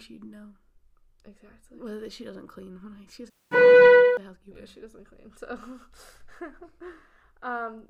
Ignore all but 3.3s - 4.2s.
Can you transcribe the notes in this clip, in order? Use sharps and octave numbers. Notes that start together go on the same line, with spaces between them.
B4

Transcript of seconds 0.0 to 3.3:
she'd know. Exactly. Well, she doesn't clean. She's